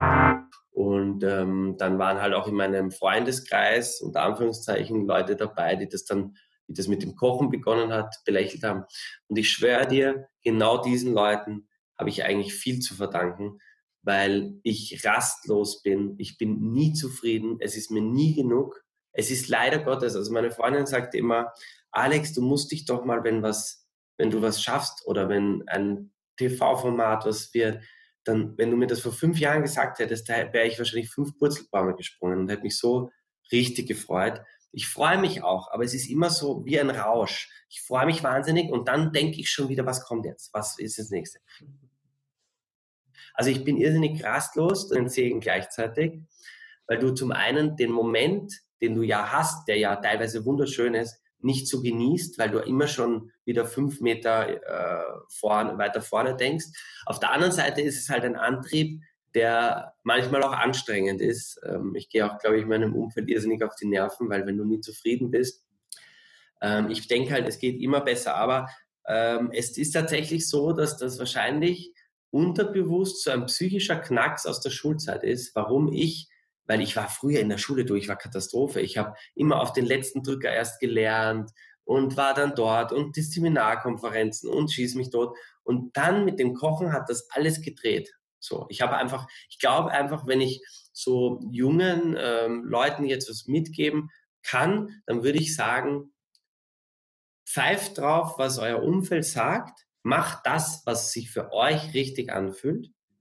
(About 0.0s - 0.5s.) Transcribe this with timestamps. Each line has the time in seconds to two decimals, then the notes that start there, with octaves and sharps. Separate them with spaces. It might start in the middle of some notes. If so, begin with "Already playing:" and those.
Already playing: F2 C3 D#3
0.11 C4 D4